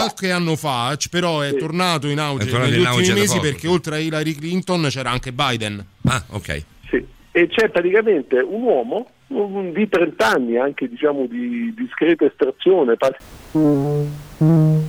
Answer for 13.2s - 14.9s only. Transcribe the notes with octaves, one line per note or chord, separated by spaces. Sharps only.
D#3
D3
C#3
D3
D#3
E3
D#3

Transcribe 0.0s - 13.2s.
qualche anno fa, c- però è Sì. tornato in auge tornato negli in ultimi mesi poco, perché sì. oltre a Hillary Clinton c'era anche Biden. Ah, ok. Sì. E c'è praticamente un uomo un- di 30 anni, anche diciamo di discreta estrazione, padre